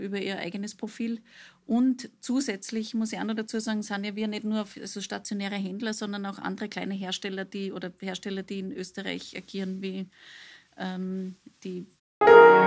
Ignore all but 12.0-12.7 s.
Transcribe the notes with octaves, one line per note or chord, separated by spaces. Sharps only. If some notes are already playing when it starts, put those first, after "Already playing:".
G#4
D#3 F#3 C#4 F#4 A#4